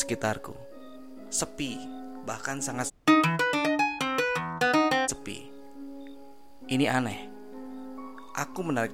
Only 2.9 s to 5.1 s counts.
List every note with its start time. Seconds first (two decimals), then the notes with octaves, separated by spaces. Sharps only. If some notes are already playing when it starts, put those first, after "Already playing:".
3.08 D#4
3.23 E3
3.39 B4
3.53 D4
3.65 D#5
3.79 G#5
4.01 C4
4.18 B4
4.35 E2
4.61 B3
4.73 D#4
4.91 C4